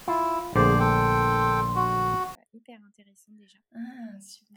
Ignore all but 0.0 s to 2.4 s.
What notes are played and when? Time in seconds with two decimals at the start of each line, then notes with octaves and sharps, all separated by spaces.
0.08 E4 F4
0.56 A#1 D3 A3 G#4 C5 D5
0.79 A4 G5 C6
1.75 F#4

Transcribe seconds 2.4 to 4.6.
hyper intéressant déjà. Ah, super.